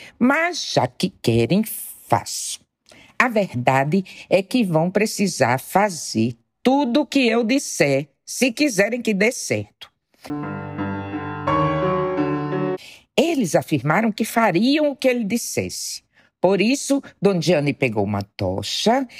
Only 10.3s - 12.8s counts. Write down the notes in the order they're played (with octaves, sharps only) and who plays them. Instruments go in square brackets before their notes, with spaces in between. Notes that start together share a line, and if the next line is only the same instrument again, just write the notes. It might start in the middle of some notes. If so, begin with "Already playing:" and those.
Already playing: [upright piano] D3
G2
G2
D3
D#2 C#5 C#6
F#3
D3
F#3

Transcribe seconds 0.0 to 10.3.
Mas já que querem, faço. A verdade é que vão precisar fazer tudo o que eu disser, se quiserem que dê certo.